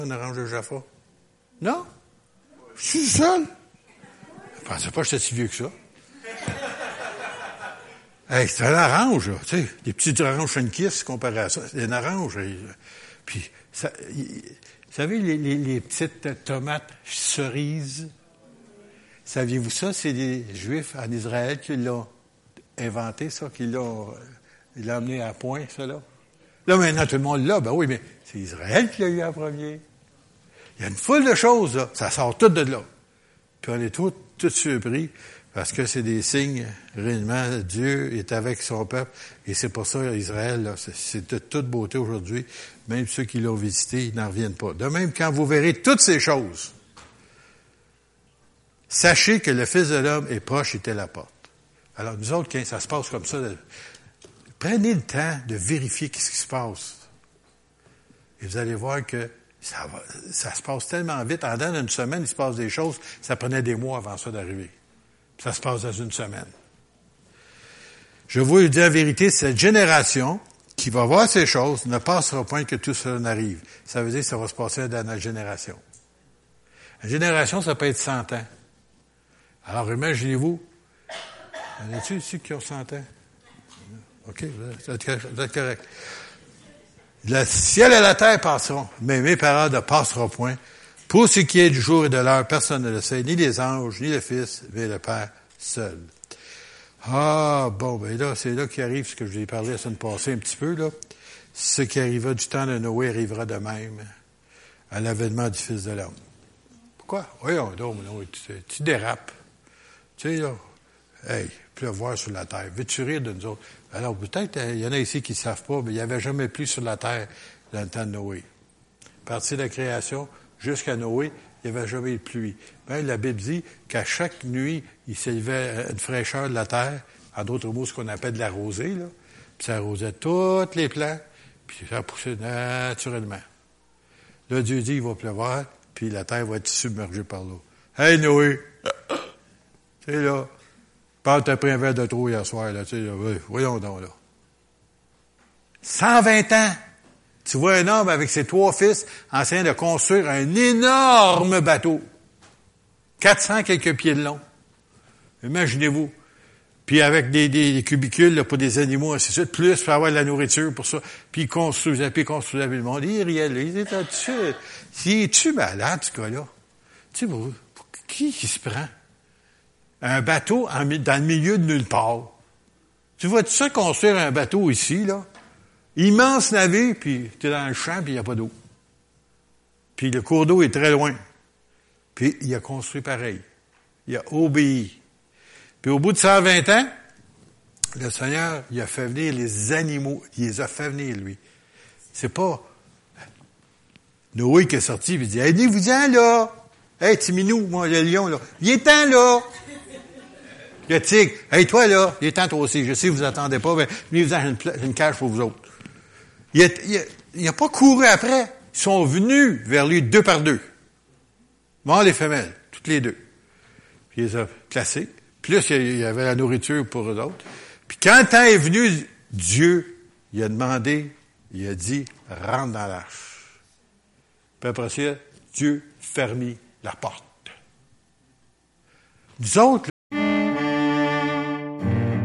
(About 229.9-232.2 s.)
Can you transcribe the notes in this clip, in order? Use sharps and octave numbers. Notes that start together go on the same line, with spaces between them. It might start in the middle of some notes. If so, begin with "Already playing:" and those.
G#3 D4
D3 D4
G2 A#2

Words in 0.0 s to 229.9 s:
une orange de Jaffa? Non? Je suis seul. Je pensais pas que j'étais si vieux que ça. hey, c'est une orange, tu sais, des petites oranges kiss comparé à ça. C'est une orange. Puis, vous savez, les, petites tomates cerises, saviez-vous ça? C'est les Juifs en Israël qui l'ont inventé, ça, qui l'ont il amené à point, ça, là. Là, maintenant, tout le monde l'a. Ben oui, mais c'est Israël qui l'a eu en premier. Il y a une foule de choses, là. Ça sort tout de là. Puis on est tous tout surpris parce que c'est des signes, réellement, Dieu est avec son peuple, et c'est pour ça Israël, c'est de toute beauté aujourd'hui, même ceux qui l'ont visité, ils n'en reviennent pas. De même, quand vous verrez toutes ces choses, sachez que le Fils de l'homme est proche, était la porte. Alors, nous autres, quand ça se passe comme ça, prenez le temps de vérifier ce qui se passe. Et vous allez voir que ça, ça se passe tellement vite. En dedans d'une semaine, il se passe des choses, ça prenait des mois avant ça d'arriver. Ça se passe dans une semaine. Je vous dis la vérité, cette génération qui va voir ces choses ne passera point que tout cela n'arrive. Ça veut dire que ça va se passer dans notre génération. Une génération, ça peut être 100 ans. Alors imaginez-vous, en a-tu ici qui ont 100 ans? OK, êtes correct. Le ciel et la terre passeront, mais mes parents ne passeront point. Pour ce qui est du jour et de l'heure, personne ne le sait, ni les anges, ni le Fils, mais le Père seul. Ah, bon, ben là, c'est là qu'arrive ce que je vous ai parlé la semaine passée un petit peu, là. Ce qui arriva du temps de Noé arrivera de même à l'avènement du Fils de l'homme. Pourquoi? Voyons donc, tu, tu dérapes. Tu sais, là, hey, pleuvoir sur la terre. Veux-tu rire de nous autres? Alors, peut-être, il y en a ici qui ne savent pas, mais il n'y avait jamais plus sur la terre dans le temps de Noé. À partir de la création, jusqu'à Noé, il n'y avait jamais de pluie. Ben, la Bible dit qu'à chaque nuit, il s'élevait une fraîcheur de la terre, en d'autres mots, ce qu'on appelle de la rosée, là. Puis ça arrosait toutes les plants, puis ça poussait naturellement. Là, Dieu dit, il va pleuvoir, puis la terre va être submergée par l'eau. Hey, Noé! Sais, là, Paul t'a pris un verre de trop hier soir, là, tu sais, voyons donc, là. 120 ans! Tu vois un homme avec ses trois fils en train de construire un énorme bateau. 400 quelques pieds de long. Imaginez-vous. Puis avec des, des, cubicules là, pour des animaux, ainsi de suite, plus pour avoir de la nourriture pour ça. Puis il construisait, puis il construisait, le monde, il là, il était tu malade, ce gars-là? Tu sais, qui qui se prend? Un bateau en, dans le milieu de nulle part. Tu vois-tu ça construire un bateau ici, là? Immense navire, puis tu es dans le champ, puis il n'y a pas d'eau. Puis le cours d'eau est très loin. Puis il a construit pareil. Il a obéi. Puis au bout de 120 ans, le Seigneur, il a fait venir les animaux. Il les a fait venir, lui. C'est pas... Noé qui est sorti, il dit, aidez-vous-en là. Hey, Timinou, moi, le lion, là. Temps, là. Le tigre, hey, toi, là, il est temps, toi aussi. Je sais, vous attendez pas, mais venez-vous une, une cage pour vous autres. Il n'a pas couru après. Ils sont venus vers lui deux par deux. Mâles les femelles, toutes les deux. Puis il les a classés. Plus il y avait la nourriture pour eux autres. Puis quand le temps est venu, Dieu, il a demandé, il a dit, rentre dans l'arche. Puis après ça, Dieu fermit la porte. Nous autres,